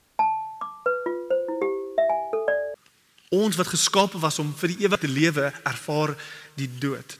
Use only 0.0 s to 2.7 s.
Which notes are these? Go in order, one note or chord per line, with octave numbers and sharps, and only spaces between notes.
A5
D6
B4
F4
C5
E4
G4
E5
G#5
A4
D5